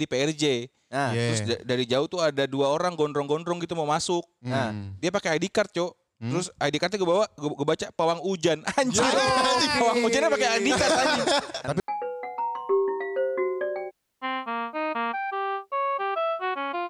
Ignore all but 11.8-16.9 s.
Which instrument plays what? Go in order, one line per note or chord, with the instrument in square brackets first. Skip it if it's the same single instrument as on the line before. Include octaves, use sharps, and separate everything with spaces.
[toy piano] G#5
B4
F#5
A#5
C6
G4
E4
F5
C5
F#4
D5
G5
[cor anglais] C4
A#3
D#4
A#3
G5
G4
C#5
G4
E5
F#4
C#4
F4